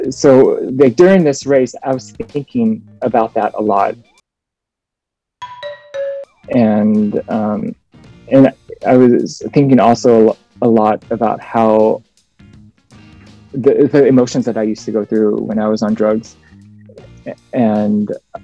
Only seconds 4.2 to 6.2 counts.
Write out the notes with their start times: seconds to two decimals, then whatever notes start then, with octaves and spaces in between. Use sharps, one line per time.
5.42 B5
5.63 D5
5.94 C#5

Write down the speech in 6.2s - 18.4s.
And um and i was thinking also a lot about how the, the emotions that i used to go through when i was on drugs. And